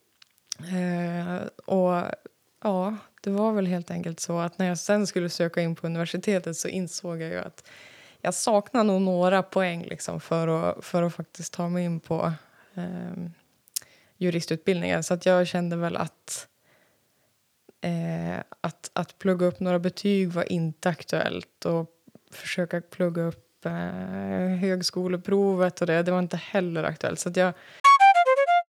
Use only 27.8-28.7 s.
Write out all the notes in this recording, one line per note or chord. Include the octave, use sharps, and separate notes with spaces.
C#6
G5
F5
C5
C#5
F5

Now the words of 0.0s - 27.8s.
Eh, och ja, det var väl helt enkelt så att när jag sen skulle söka in på universitetet så insåg jag ju att jag saknar nog några poäng liksom för, att, för att faktiskt ta mig in på eh, juristutbildningen. Så att jag kände väl att, eh, att att plugga upp några betyg var inte aktuellt och försöka plugga upp Eh, högskoleprovet och det, det var inte heller aktuellt. Så att jag,